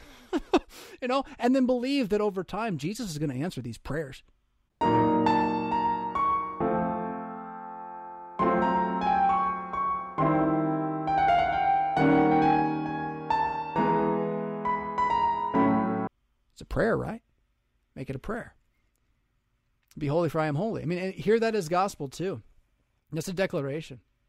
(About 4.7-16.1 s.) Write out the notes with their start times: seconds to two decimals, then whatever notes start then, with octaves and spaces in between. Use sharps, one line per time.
4.81 A#2 F#3 A#3 D#4 A#5
5.26 A5
5.71 A#5
6.15 C#6
6.60 F3 A3 C4
8.39 F#3 A3 C4 F4 C6
8.62 A#5
9.01 G#5
9.07 G5
9.29 C#6
9.73 C#6
10.18 D#3 G3 C4 E4 C6
11.07 G5
11.18 F#5
11.28 F5
11.38 F#5
11.53 G5
11.97 D#3 G3 A#3 C#4 F#5
12.31 G5
12.42 G#5
12.86 G#5
13.30 A5
13.76 E3 G#3 B3 A#5
14.65 B5
14.98 B5
15.10 A#5
15.54 A2 F#3 A3 C#4 B5